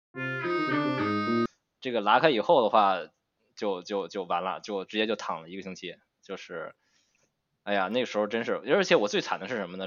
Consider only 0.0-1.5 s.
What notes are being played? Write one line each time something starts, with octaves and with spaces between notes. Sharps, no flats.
C3 F4
F3 D#4
D#3
C3
D3 D4
C3
G#2 D#4
A#2